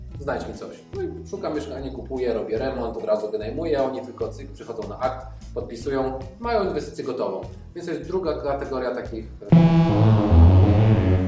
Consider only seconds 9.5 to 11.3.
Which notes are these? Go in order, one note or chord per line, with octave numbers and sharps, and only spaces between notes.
E3
G#2
A2
G#2
E2
F#2
G#2
A2
F#2